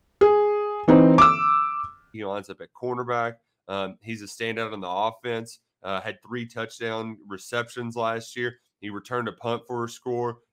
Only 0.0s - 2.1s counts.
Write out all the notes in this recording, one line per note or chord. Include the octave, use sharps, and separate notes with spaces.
G#4
E3 C4 D#4
D6 E6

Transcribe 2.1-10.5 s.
He lines up at cornerback. Um, he's a standout on the offense. Uh, had three touchdown receptions last year. He returned a punt for a score.